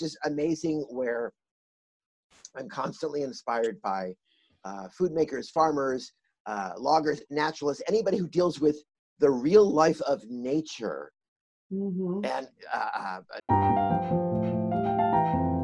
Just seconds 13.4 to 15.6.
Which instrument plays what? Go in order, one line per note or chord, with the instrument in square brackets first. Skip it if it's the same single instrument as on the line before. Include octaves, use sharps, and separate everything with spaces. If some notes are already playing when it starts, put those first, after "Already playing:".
[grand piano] G2 G5 A#5
G5
G2
F5
F3 G5
F3
A2
A2
G3 F5
G5
G3
F5 A5
E3 G5 A#5
F2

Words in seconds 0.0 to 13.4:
just amazing where I'm constantly inspired by uh, food makers, farmers, uh, loggers, naturalists, anybody who deals with the real life of nature Mhm. and